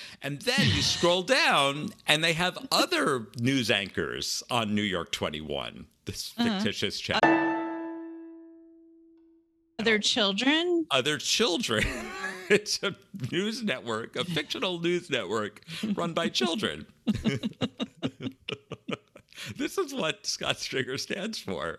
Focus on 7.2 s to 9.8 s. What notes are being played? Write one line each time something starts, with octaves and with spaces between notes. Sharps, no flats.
E4 A5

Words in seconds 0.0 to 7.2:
And then you scroll down and they have other news anchors on New York 21, this fictitious channel.